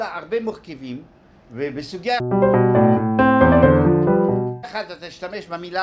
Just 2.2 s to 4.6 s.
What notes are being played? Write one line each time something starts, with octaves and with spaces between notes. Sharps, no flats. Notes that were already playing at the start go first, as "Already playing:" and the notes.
Already playing: B2
G3
C5
B2
A2 D5
A2
C4
E2 C5
D5
D3 C5
F3
G3 B4
B2